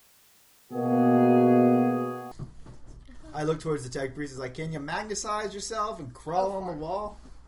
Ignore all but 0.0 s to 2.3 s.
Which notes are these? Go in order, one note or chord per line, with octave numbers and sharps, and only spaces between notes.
B2 A#3 F#4 G#4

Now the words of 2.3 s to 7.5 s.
I look towards the tech priest. He's like, "Can you magnetize yourself and crawl on the wall?"